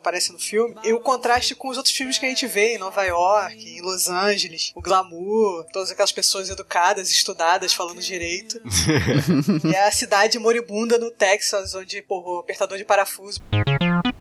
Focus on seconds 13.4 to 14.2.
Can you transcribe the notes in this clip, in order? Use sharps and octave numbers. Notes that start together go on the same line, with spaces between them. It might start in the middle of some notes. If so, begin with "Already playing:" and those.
G#2
C#3
F3
B3